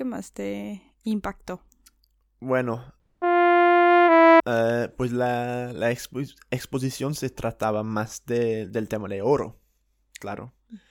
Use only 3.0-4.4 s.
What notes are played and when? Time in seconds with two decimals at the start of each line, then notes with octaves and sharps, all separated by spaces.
3.25 F4
4.08 E4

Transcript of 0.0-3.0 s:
más te impactó? Bueno,